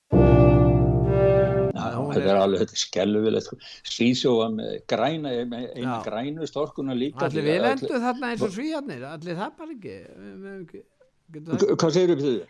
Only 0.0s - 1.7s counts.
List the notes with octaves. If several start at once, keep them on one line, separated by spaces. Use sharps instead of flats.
C2 A#2 F3 D4
G3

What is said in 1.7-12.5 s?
ja, þetta er alveg þetta skelluvilegt Svíþjóð var með græna eina grænust orkuna líka allir við lendu þarna eins og Svíðarnir allir það bara ekki Hvað segir þau?